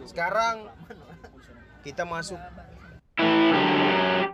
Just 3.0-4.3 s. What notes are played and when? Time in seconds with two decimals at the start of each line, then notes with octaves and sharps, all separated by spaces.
3.19 A2 E3 E4
3.53 F#2 D3 F#3 G4
3.86 F#2 F#3